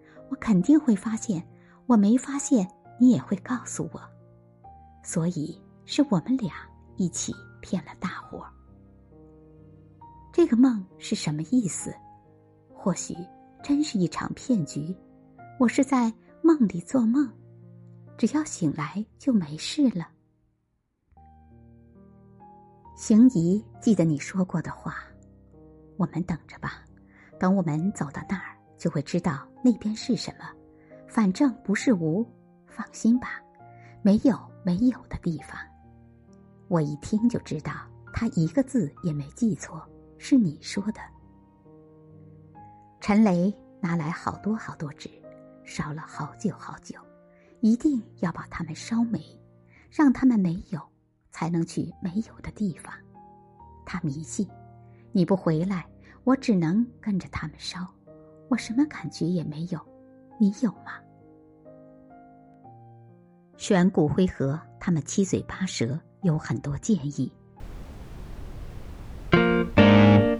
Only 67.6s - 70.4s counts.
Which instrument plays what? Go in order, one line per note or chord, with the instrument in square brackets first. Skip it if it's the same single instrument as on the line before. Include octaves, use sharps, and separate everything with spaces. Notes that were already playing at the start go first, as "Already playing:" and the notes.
[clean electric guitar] F3 A#3
[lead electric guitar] G#2 G#3 [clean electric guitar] A#3 D4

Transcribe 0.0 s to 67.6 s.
我肯定会发现；我没发现，你也会告诉我。所以是我们俩一起骗了大伙儿。这个梦是什么意思？或许真是一场骗局。我是在。梦里做梦，只要醒来就没事了。行仪记得你说过的话，我们等着吧。等我们走到那儿，就会知道那边是什么。反正不是无，放心吧，没有没有的地方。我一听就知道，他一个字也没记错，是你说的。陈雷拿来好多好多纸。烧了好久好久，一定要把它们烧没，让他们没有，才能去没有的地方。他迷信，你不回来，我只能跟着他们烧。我什么感觉也没有，你有吗？选骨灰盒，他们七嘴八舌，有很多建议，